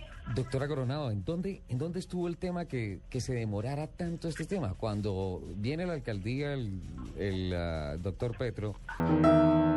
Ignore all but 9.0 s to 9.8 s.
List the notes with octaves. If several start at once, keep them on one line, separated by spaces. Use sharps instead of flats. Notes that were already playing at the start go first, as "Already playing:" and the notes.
Already playing: E2
D#3
D#3 E5